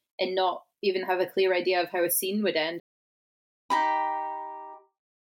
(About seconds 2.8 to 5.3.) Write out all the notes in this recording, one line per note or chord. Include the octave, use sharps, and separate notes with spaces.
D#4 G4 B5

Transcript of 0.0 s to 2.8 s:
and not even have a clear idea of how a scene would end.